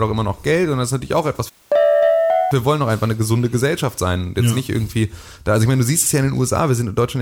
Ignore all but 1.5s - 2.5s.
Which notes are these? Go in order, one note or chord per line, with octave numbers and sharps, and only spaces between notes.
D5
E5
E5
F#5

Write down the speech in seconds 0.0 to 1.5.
auch immer noch Geld und das ist natürlich auch etwas.